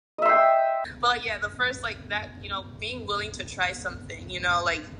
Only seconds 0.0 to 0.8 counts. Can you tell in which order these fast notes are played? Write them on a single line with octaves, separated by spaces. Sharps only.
D#5 E5 C6 G5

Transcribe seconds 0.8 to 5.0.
But like yeah, the first like that, you know, being willing to try something, you know, like